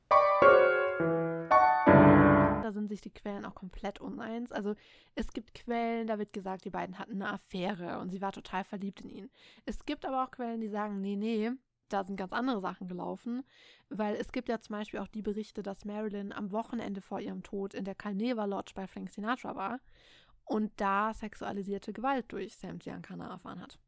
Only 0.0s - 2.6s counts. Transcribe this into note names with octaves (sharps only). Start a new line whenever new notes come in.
D5 D#5 G5 B5 C#6 D6
F#4 G#4 C5 C#5 C#6 F6
E3
D#5 F#5 A5 C#6
C#2 G2 D3 C#4 E4 D5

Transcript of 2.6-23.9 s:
Da sind sich die Quellen auch komplett uneins. Also es gibt Quellen, da wird gesagt, die beiden hatten eine Affäre und sie war total verliebt in ihn. Es gibt aber auch Quellen, die sagen, nee, nee, da sind ganz andere Sachen gelaufen, weil es gibt ja zum Beispiel auch die Berichte, dass Marilyn am Wochenende vor ihrem Tod in der Carneva Lodge bei Frank Sinatra war und da sexualisierte Gewalt durch Sam Giancana erfahren hat.